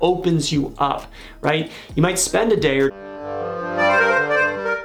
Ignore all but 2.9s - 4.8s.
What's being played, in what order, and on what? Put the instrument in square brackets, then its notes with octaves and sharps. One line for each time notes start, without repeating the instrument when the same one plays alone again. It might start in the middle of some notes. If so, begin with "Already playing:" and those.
Already playing: [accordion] G2
D3
G2
F3
G2
G3 D5
C5
G2 A#4
C5
D3
D5
G2 C5
G3
A#4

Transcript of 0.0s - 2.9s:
opens you up, right? You might spend a day or